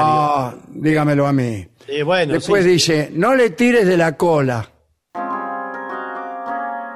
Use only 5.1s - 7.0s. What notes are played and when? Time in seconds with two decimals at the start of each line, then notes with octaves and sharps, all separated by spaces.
5.15 F3 G#3 C4 C#4
5.30 G3 G#4
5.74 A#4
5.89 F#4 D#5 F5
6.15 F5 D6
6.46 A#3 C#4 G#4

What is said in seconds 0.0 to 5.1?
No, dígamelo a mí. Y bueno, Después sí, dice, no le tires de la cola,